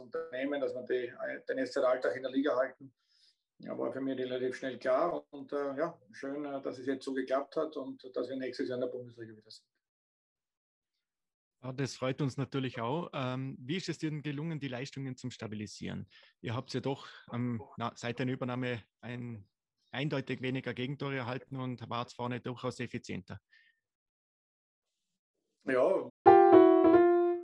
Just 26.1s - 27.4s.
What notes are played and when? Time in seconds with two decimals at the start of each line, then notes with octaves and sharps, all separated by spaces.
26.26 F4 G4
26.52 E4 F#4
26.84 E4
26.93 F4